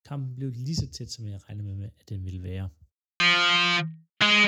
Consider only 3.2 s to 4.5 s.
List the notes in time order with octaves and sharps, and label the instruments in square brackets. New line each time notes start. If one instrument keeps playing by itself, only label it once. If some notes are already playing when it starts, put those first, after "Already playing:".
Already playing: [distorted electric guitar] F3
G#3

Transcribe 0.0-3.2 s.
Kampen blev lige så tæt, som jeg regnede med, at den ville være.